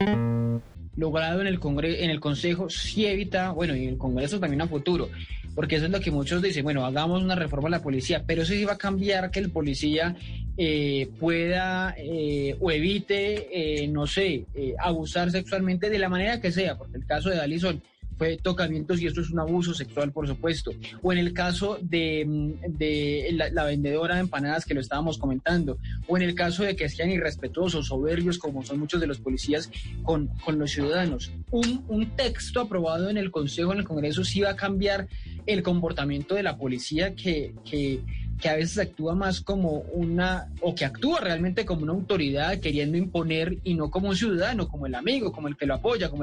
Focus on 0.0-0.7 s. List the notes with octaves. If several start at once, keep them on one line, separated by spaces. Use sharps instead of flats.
G3
G#3
A#2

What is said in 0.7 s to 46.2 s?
logrado en el Congreso, en el Consejo sí evita, bueno, y en el Congreso también a futuro, porque eso es lo que muchos dicen, bueno, hagamos una reforma a la policía, pero eso sí va a cambiar que el policía eh, pueda eh, o evite, eh, no sé, abusar sexualmente de la manera que sea, porque el caso de Dalison fue tocamientos y esto es un abuso sexual, por supuesto. O en el caso de, mm, la, vendedora de empanadas que lo estábamos comentando, o en el caso de que sean irrespetuosos, soberbios, como son muchos de los policías con, con los ciudadanos. Un, texto aprobado en el Consejo, en el Congreso, sí va a cambiar el comportamiento de la policía que, que que a veces actúa más como una, o que actúa realmente como una autoridad queriendo imponer y no como un ciudadano, como el amigo, como el que lo apoya, como